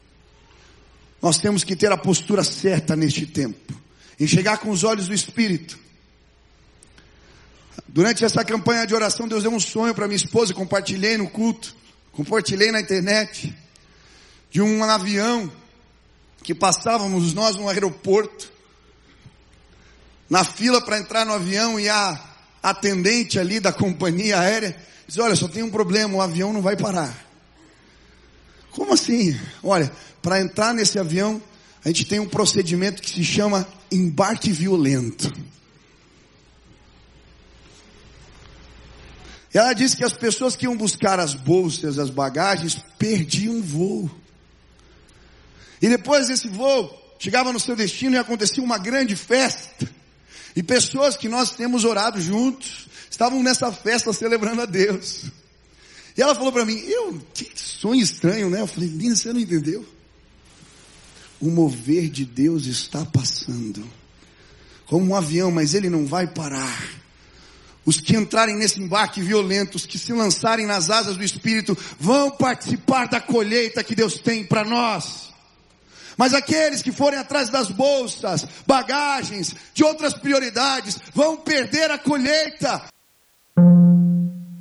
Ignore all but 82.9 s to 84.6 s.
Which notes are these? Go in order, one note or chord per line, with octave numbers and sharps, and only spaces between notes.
F3